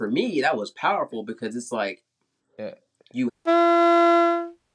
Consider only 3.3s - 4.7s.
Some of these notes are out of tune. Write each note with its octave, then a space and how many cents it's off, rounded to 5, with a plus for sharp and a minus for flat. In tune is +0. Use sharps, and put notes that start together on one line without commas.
F4 -45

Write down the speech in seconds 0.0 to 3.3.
for me that was powerful because it's like Yeah. you